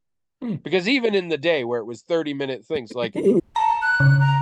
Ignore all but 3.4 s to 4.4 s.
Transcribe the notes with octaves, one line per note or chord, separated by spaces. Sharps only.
A5 A#5
F#6
C#3
A#5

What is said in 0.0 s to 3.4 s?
Hmm. because even in the day where it was 30 minute things like